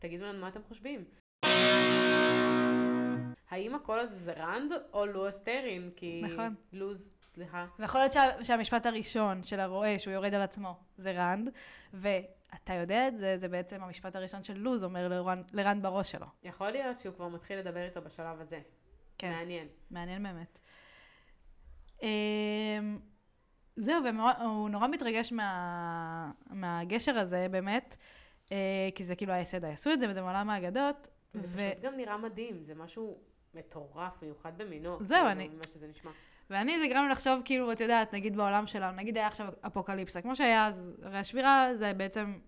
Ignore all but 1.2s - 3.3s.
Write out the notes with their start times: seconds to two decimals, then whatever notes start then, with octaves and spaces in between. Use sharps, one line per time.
1.44 B2 D#4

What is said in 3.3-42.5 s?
האם הקול הזה זה רנד או לואס טרין? כי... נכון. לוז, סליחה. ויכול להיות שה, שהמשפט הראשון של הרועה, שהוא יורד על עצמו, זה רנד, ואתה יודע את זה, זה בעצם המשפט הראשון של לוז אומר לרנד, לרנד בראש שלו. יכול להיות שהוא כבר מתחיל לדבר איתו בשלב הזה. כן. מעניין. מעניין באמת. אמ, זהו, והוא נורא מתרגש מה, מהגשר הזה, באמת, כי זה כאילו היסד, עשו את זה, וזה מעולם האגדות. זה ו- פשוט גם נראה מדהים, זה משהו מטורף, מיוחד במינו. זהו, כאילו, אני- ממה שזה נשמע. ואני, זה גרם לי לחשוב, כאילו, את יודעת, נגיד בעולם שלנו, נגיד היה עכשיו אפוקליפסה, כמו שהיה אז, הרי השבירה זה בעצם